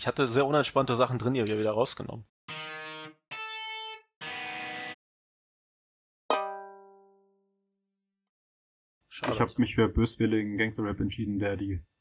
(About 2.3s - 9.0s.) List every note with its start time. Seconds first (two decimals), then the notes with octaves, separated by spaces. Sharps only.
2.49 D#3
3.33 A4
4.22 D#3 B3
6.30 G3 D#5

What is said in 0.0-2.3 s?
Ich hatte sehr unentspannte Sachen drin, die habe ich wieder rausgenommen.